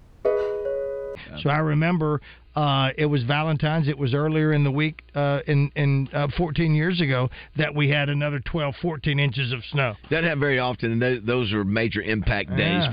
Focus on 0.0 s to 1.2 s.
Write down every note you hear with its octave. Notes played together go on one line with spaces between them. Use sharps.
G#4 B4 D#5
C#5